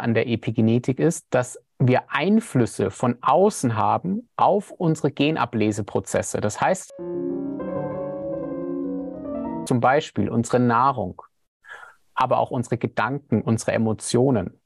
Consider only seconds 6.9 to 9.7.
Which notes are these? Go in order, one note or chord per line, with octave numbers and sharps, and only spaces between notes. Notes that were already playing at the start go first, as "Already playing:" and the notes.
Already playing: C#5
F3
C#3
G3
D#4
F#3 C5
C#5
D3 C5
G3 C#5
D#4
E3 C#5
C5
C#4
C5
F3
C#4
F#3 B4
D#4 C5
C#3 D#5
D5
A#3
E5
E3 A#5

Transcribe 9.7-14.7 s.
zum Beispiel unsere Nahrung, aber auch unsere Gedanken, unsere Emotionen,